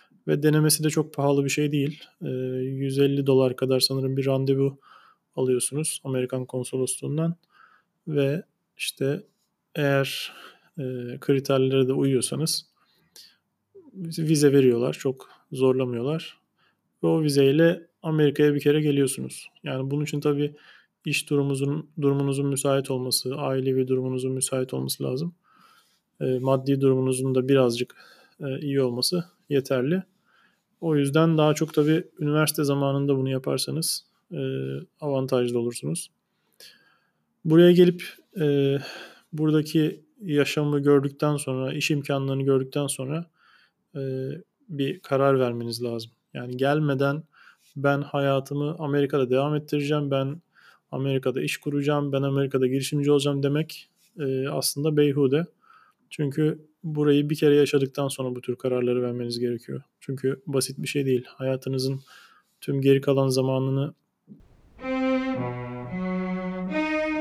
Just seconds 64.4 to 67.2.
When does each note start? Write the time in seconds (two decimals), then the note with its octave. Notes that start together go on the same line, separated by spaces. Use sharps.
64.81 C4
65.39 B2
65.88 F#3
66.70 D#4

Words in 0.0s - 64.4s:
Ve denemesi de çok pahalı bir şey değil. E, 150 dolar kadar sanırım bir randevu alıyorsunuz Amerikan konsolosluğundan ve işte eğer e, kriterlere de uyuyorsanız vize veriyorlar. Çok zorlamıyorlar. Ve o vizeyle Amerika'ya bir kere geliyorsunuz. Yani bunun için tabii iş durumunuzun durumunuzun müsait olması, ailevi durumunuzun müsait olması lazım. E, maddi durumunuzun da birazcık e, iyi olması yeterli. O yüzden daha çok tabii üniversite zamanında bunu yaparsanız e, avantajlı olursunuz. Buraya gelip e, buradaki yaşamı gördükten sonra, iş imkanlarını gördükten sonra e, bir karar vermeniz lazım. Yani gelmeden ben hayatımı Amerika'da devam ettireceğim, ben Amerika'da iş kuracağım, ben Amerika'da girişimci olacağım demek e, aslında beyhude. Çünkü burayı bir kere yaşadıktan sonra bu tür kararları vermeniz gerekiyor. Çünkü basit bir şey değil. Hayatınızın tüm geri kalan zamanını